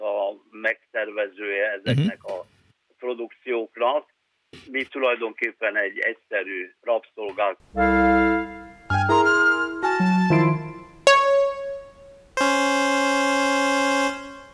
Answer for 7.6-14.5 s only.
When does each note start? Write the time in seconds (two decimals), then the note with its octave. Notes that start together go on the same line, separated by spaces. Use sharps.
7.75 C2 E4 A4 F5
8.90 G2 G5 G#5 F6
9.09 E4 G#4 A#4 A#5 C6
9.25 F6
9.83 F#4 G#5 A5 F6 A#6
10.00 F#3
10.30 D#3 F3 E4 C6 C7 D7
11.07 C#5
12.37 C#4 C5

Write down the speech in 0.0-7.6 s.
a megtervezője ezeknek a produkcióknak. Mi tulajdonképpen egy egyszerű rabszolgák